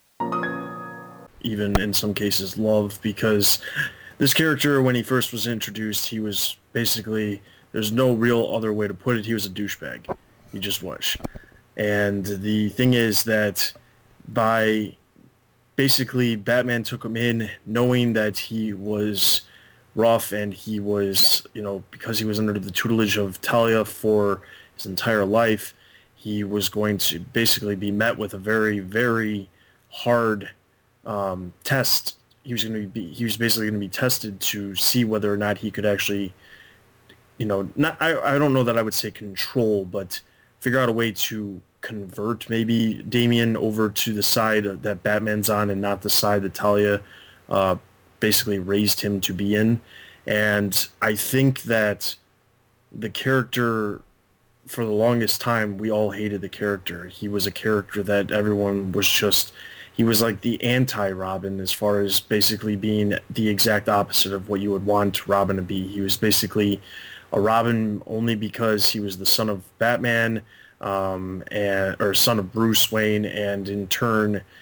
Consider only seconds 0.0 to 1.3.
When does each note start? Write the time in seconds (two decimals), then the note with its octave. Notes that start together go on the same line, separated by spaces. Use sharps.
0.20 A#2 F3 A#3 C#4 A#5
0.32 D#6
0.43 G#6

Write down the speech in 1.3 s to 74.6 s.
even in some cases love because this character when he first was introduced he was basically there's no real other way to put it. He was a douchebag. He just was. And the thing is that by basically Batman took him in knowing that he was rough and he was you know because he was under the tutelage of Talia for his entire life he was going to basically be met with a very very hard um, test. He was going to be he was basically going to be tested to see whether or not he could actually, you know, not I I don't know that I would say control, but figure out a way to convert maybe Damian over to the side that Batman's on and not the side that Talia uh, basically raised him to be in. And I think that the character for the longest time we all hated the character. He was a character that everyone was just he was like the anti-Robin as far as basically being the exact opposite of what you would want Robin to be. He was basically a Robin only because he was the son of Batman um, and or son of Bruce Wayne, and in turn